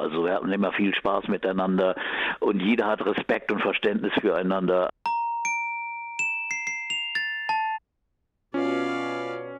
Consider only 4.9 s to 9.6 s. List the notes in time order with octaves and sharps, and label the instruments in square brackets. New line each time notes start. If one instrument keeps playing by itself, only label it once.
[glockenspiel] A#5
D7
E7
C7
C7
F7
A6
A5
[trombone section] B2 [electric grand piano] C#4 [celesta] F4 [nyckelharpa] D5 F5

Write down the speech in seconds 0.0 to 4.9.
Also wir hatten immer viel Spaß miteinander und jeder hat Respekt und Verständnis füreinander.